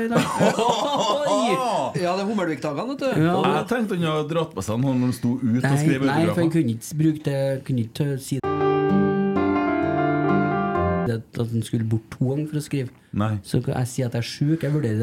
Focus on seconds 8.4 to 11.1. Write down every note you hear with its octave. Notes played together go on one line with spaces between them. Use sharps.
D3 G4
G4
G3
D4 F4
F4
E4
D3
F4
G4
G3 F4
G4
F2 F4